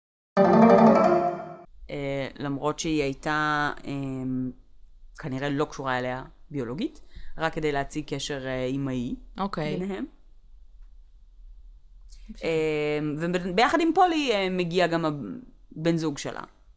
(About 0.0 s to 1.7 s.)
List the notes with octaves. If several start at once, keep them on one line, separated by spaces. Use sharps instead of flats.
G3
F3
A3
A#3
G3
A3
C#4
E4
F4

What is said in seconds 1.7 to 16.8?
למרות שהיא הייתה כנראה לא קשורה אליה ביולוגית, רק כדי להציג קשר אימהי okay. אוקיי. ביניהם. וביחד עם פולי מגיע גם הבן זוג שלה.